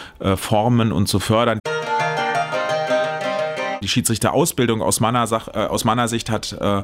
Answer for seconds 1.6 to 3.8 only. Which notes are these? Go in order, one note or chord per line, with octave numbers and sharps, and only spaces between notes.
D#3 A#4
A#3 D4
D#3 F5
A#3 D4 G5
D#3 F5
G3 C4 D#4
D#3 G5
G3 C4 D#4
D#3
G3 C4 D#4
D#3
G3 C4 D#4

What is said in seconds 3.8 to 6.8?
Die Schiedsrichterausbildung aus meiner, Sach aus meiner Sicht hat,